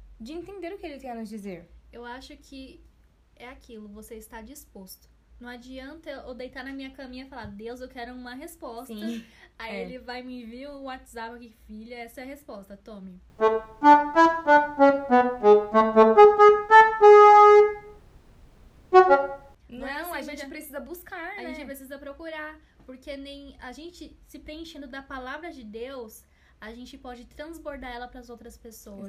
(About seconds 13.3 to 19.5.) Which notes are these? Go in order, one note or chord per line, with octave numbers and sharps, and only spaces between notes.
A3
D4
E4
D4
C#4
B3
G#3
A3
A3
G#4
G#4
A4
G#4
F#4
C#4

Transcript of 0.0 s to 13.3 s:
de entender o que ele quer nos dizer. Eu acho que é aquilo, você está disposto. Não adianta eu deitar na minha caminha e falar, Deus, eu quero uma resposta. Sim, Aí é. ele vai me enviar um WhatsApp aqui, filha, essa é a resposta, tome.